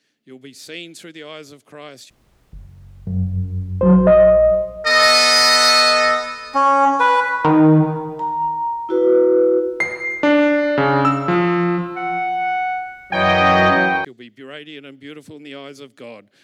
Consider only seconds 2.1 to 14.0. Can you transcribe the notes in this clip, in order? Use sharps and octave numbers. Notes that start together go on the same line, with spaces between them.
F#1
F#2
A#1 F#3 C5
D#5
B3 A4 D#5
C#4
B4
D#3
A#5
E4 F#4 B4
C7
D4
C#3
E6
F3
F#5
F#2 E3 F#3 C#5 D#5 G5